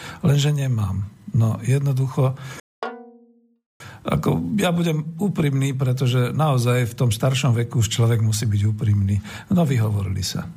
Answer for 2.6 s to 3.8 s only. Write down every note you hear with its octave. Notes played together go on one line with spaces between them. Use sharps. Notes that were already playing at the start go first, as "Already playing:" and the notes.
A#3 B3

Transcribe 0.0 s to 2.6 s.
Lenže nemám. No jednoducho,